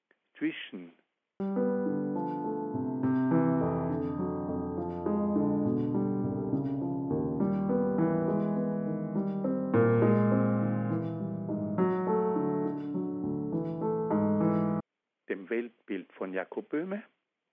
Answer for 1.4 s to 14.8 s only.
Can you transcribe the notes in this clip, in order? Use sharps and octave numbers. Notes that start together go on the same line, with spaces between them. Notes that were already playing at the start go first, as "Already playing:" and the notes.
Already playing: G3
B3
D3
F3
A3
C3
C3
E3
F2
D3
F#3
F2
F3
G#3
D3
B2
G3
C2
C#3
F3
D#2
G3
B3
E3
G#3
B3
D#3
G3
C4
A#2
G#3
C4
D#3
E3
G3
G#2
F#3
A3
D3
D3
F#3
D2
E3
A3
G#2
E3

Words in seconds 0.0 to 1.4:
zwischen